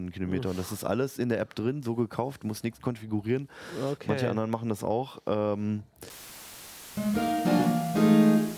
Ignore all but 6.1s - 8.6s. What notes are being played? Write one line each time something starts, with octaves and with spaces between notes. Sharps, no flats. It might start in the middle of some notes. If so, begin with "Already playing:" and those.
G#3
A#3 D#4 A#4 F5
F3 F#3 A#3 D4 F4 G#5
E3 A#3
E3 G#3 A3 D#4 F4 G#4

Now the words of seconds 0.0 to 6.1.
Stundenkilometer. Und das ist alles in der App drin, so gekauft, du musst nichts konfigurieren. Okay. Manche anderen machen das auch. Ähm,